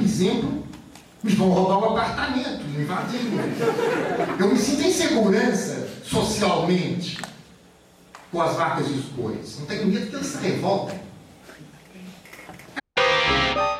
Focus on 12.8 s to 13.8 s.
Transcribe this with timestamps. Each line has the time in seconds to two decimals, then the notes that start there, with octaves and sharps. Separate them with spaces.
12.98 A#3 G4 B4 C5 G5 C#6 D#6
13.26 C2 C#3 E4
13.56 D5 G5 A5 D#6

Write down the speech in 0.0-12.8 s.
exemplo, me vão roubar o apartamento, me invadir. Eu me sinto em segurança socialmente com as vacas e os bois. Não tenho medo que eles se revoltem. É